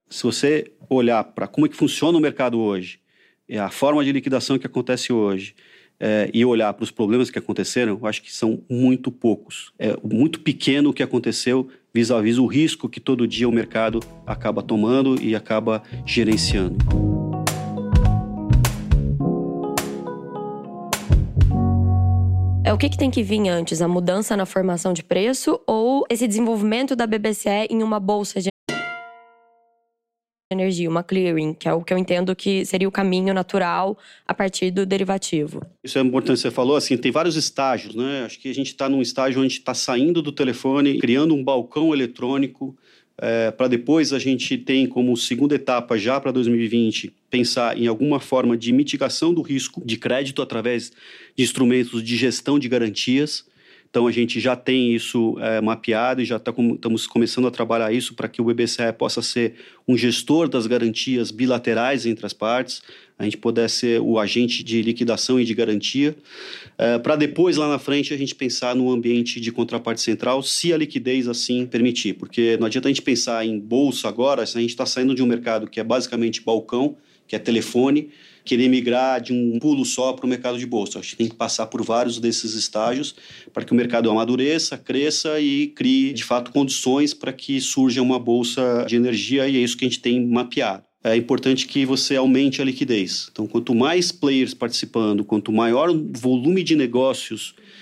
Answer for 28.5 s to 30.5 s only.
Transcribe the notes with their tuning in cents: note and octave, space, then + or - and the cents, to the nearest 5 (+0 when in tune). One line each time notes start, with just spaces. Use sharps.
A#4 -10 F5 +0 B5 +0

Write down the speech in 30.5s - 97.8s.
energia, uma clearing, que é o que eu entendo que seria o caminho natural a partir do derivativo? Isso é importante, você falou assim, tem vários estágios, né? Acho que a gente está num estágio onde está saindo do telefone, criando um balcão eletrônico, é, para depois a gente tem como segunda etapa, já para 2020, pensar em alguma forma de mitigação do risco de crédito através de instrumentos de gestão de garantias. Então a gente já tem isso é, mapeado e já tá com, estamos começando a trabalhar isso para que o BBCE possa ser um gestor das garantias bilaterais entre as partes, a gente puder ser o agente de liquidação e de garantia, é, para depois lá na frente a gente pensar no ambiente de contraparte central, se a liquidez assim permitir, porque não adianta a gente pensar em bolsa agora, se a gente está saindo de um mercado que é basicamente balcão, que é telefone, querer migrar de um pulo só para o mercado de bolsa. A gente tem que passar por vários desses estágios para que o mercado amadureça, cresça e crie, de fato, condições para que surja uma bolsa de energia e é isso que a gente tem mapeado. É importante que você aumente a liquidez. Então, quanto mais players participando, quanto maior o volume de negócios,